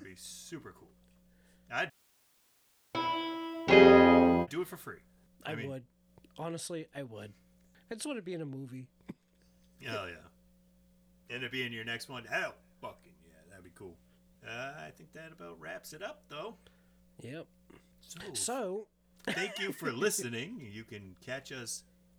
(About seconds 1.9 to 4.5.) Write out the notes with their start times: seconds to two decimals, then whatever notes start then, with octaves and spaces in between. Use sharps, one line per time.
2.95 E4
3.68 F2 G3 G#4 D#5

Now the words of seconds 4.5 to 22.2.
do it for free. I, mean- would. Honestly, I would. I just want to be in a movie. Hell yeah. End up being your next one. Hell, fucking yeah, that'd be cool. Uh, I think that about wraps it up, though. Yep. So, So, thank you for listening. You can catch us